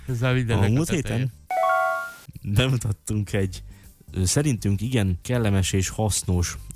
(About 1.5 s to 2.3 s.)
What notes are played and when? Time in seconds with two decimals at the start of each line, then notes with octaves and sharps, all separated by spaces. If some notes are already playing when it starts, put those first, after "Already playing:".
1.51 F#5
1.57 E5
1.63 C#6
1.69 F6